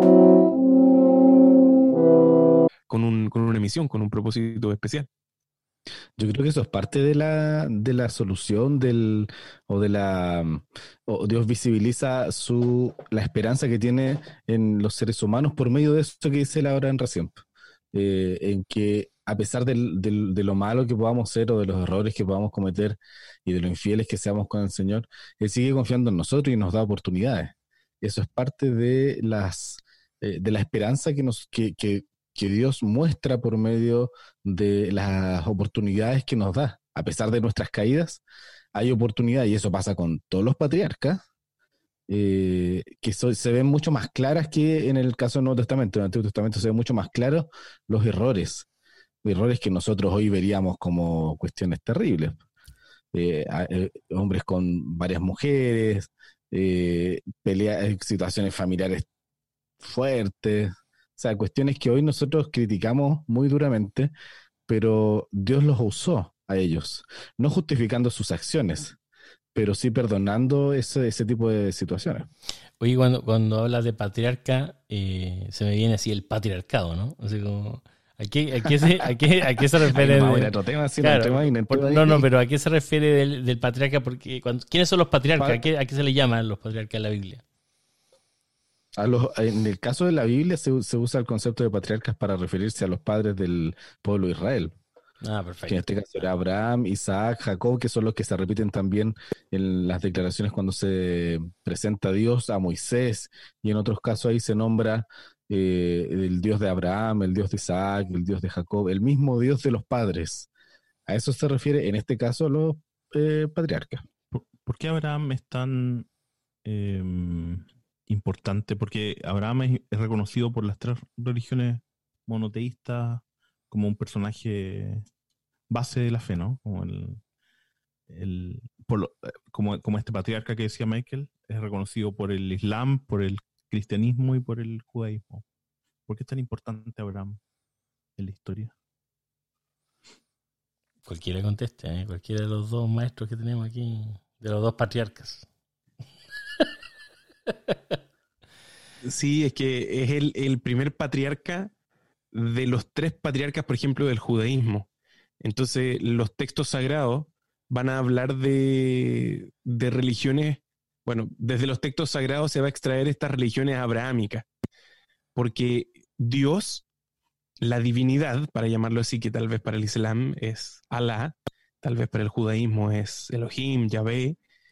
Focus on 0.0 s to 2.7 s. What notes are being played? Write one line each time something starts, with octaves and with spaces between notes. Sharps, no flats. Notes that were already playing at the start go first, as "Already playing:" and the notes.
Already playing: F#3 C4 E4
A2 F#3 C4
C3 E3 B3